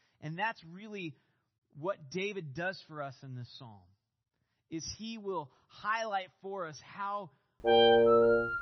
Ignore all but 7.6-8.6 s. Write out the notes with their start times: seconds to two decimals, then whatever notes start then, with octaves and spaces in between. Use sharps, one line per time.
7.65 A#2 G5
8.06 E6
8.21 F6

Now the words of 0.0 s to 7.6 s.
And that's really what David does for us in this psalm. Is he will highlight for us how